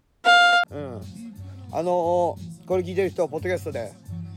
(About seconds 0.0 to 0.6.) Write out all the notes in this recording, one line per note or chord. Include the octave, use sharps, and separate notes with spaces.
F5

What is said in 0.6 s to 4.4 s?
うん。あのーこれ聞いてる人ポッドキャストで。